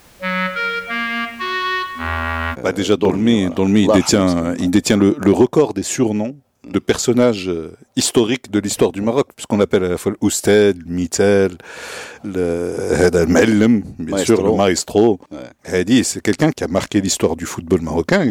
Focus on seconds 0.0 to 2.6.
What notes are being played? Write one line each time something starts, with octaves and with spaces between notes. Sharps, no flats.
F#3
A#4
A#3
F#4
E2